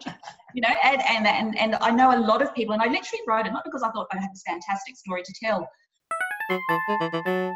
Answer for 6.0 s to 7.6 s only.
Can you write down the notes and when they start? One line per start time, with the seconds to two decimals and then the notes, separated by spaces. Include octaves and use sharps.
6.11 E5
6.21 F#5
6.31 G#5
6.40 A5
6.50 F#3 C6
6.69 E3 A5
6.88 G#3
7.00 E3
7.13 E3
7.26 F#3 A5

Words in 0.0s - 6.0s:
you know, and, and and and I know a lot of people, and I literally wrote it not because I thought I had this fantastic story to tell,